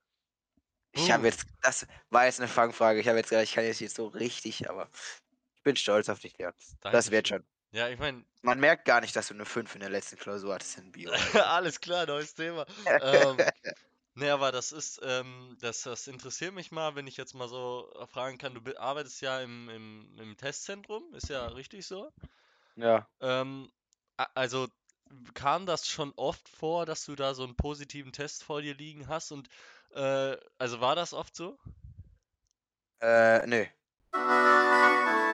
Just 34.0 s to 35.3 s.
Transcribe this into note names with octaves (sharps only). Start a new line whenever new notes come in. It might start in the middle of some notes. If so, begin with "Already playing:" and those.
B3 D4 F#4 E5
E5
D5
A5
B5
C#6
A3 E4 A5